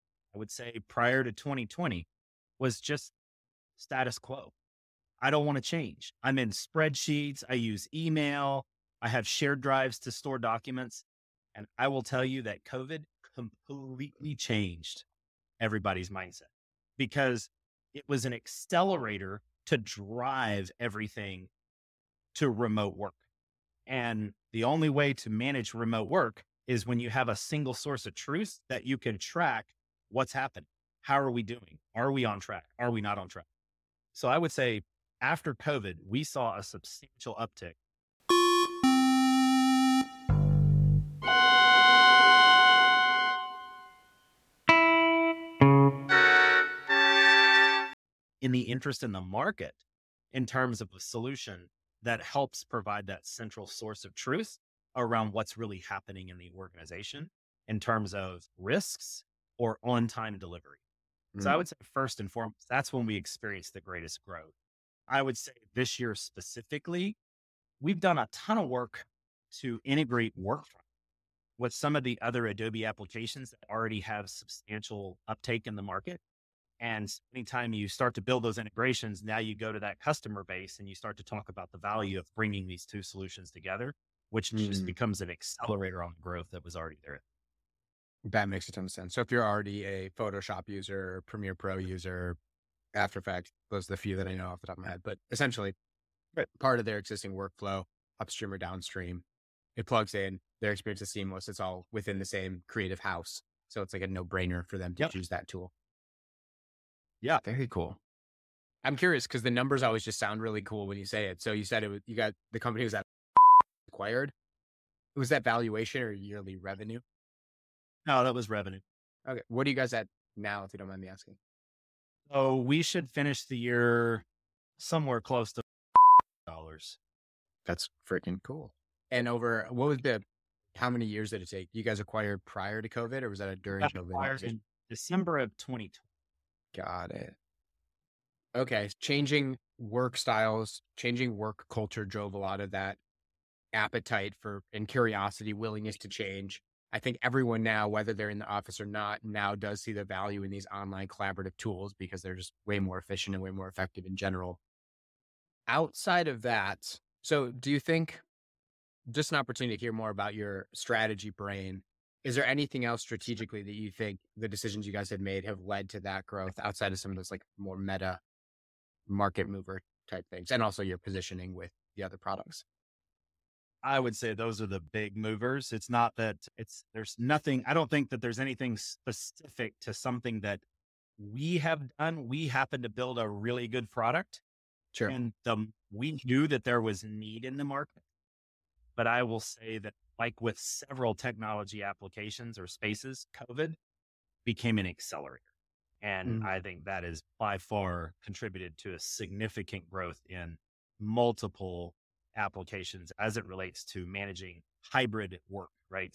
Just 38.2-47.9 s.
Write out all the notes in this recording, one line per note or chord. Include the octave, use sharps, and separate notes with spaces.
F4 C#6
C4
G1
F#5 C6
E4
C#3
C#4 D#4 F#4 A4 A#4 F#5
C#4 G4 A5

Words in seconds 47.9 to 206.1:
in the interest in the market in terms of a solution that helps provide that central source of truth around what's really happening in the organization in terms of risks or on time delivery. Mm-hmm. So I mm. would say, first and foremost, that's when we experience the greatest growth. I would say this year specifically, we've done a ton of work to integrate Workfront with some of the other Adobe applications that already have substantial uptake in the market. And anytime you start to build those integrations, now you go to that customer base and you start to talk about the value of bringing these two solutions together, which mm. just becomes an accelerator on the growth that was already there. That makes a ton of sense. So if you're already a Photoshop user, Premiere Pro user, After Effects, those are the few that I know off the top of my head, but essentially part of their existing workflow, upstream or downstream, it plugs in, their experience is seamless. It's all within the same creative house. So it's like a no brainer for them to yep. choose that tool. Yeah. Very cool. I'm curious because the numbers always just sound really cool when you say it. So you said it was, you got the company was that acquired. Was that valuation or yearly revenue? No, that was revenue. Okay. What are you guys at now, if you don't mind me asking? So we should finish the year somewhere close to dollars. That's freaking cool. And over what was the how many years did it take? You guys acquired prior to COVID or was that a during COVID? Acquired in December of 2020. Got it. Okay. Changing work styles, changing work culture drove a lot of that appetite for and curiosity, willingness to change. I think everyone now, whether they're in the office or not, now does see the value in these online collaborative tools because they're just way more efficient and way more effective in general. Outside of that, so do you think just an opportunity to hear more about your strategy brain? Is there anything else strategically that you think the decisions you guys have made have led to that growth outside of some of those like more meta market mover type things and also your positioning with the other products? I would say those are the big movers. It's not that it's, there's nothing, I don't think that there's anything specific to something that we have done. We happen to build a really good product. Sure. And the, we knew that there was need in the market. But I will say that, like with several technology applications or spaces, COVID became an accelerator. And mm. I think that is by far contributed to a significant growth in multiple applications as it relates to managing hybrid work, right?